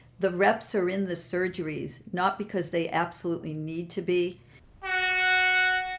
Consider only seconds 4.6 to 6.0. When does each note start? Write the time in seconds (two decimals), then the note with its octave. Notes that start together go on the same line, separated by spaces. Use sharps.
4.84 F#4